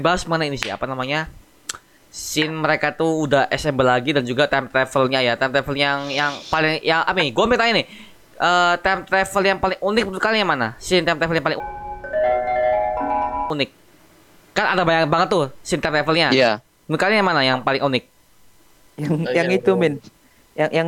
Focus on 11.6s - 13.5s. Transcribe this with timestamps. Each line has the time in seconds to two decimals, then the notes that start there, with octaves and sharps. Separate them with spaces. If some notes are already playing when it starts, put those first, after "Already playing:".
Already playing: F#4 C#5 G#5
12.04 C#5
12.13 D#5
12.23 F#4 B4 F#5
12.47 F#5
12.56 D#5
12.63 F#5
12.73 G#5
12.97 C#4 B4 B5
13.10 G#5
13.22 B5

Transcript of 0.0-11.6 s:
bahas mana ini sih, apa namanya? Scene mereka tuh udah assemble lagi dan juga time travelnya ya, time travel yang yang paling yang apa nih? Gue mau tanya nih, eh time travel yang paling unik menurut kalian yang mana? Scene time travel yang paling